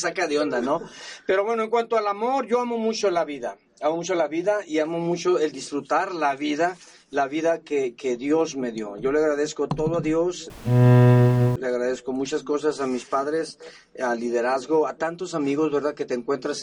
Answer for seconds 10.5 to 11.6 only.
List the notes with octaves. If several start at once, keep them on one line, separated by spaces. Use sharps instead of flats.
B2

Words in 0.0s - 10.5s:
saca de onda, ¿no? Pero bueno, en cuanto al amor, yo amo mucho la vida. Amo mucho la vida y amo mucho el disfrutar la vida, la vida que, que Dios me dio. Yo le agradezco todo a Dios,